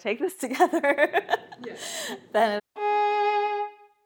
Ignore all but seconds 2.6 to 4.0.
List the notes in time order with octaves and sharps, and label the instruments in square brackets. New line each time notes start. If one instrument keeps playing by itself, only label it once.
[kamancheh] G#4